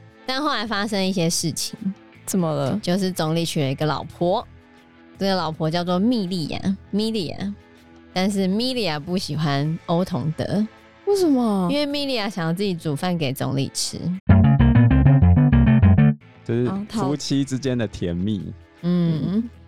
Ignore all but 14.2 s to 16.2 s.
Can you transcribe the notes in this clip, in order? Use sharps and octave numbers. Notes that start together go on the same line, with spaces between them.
F#2 A3
C#3
C2 A#3
A#2 B3
C#2 C4
C#3 C4
F2
D3 B3
C2 A#3
C3 A3
F#2 G#3
D3 A3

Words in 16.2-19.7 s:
就是夫妻之间的甜蜜。嗯。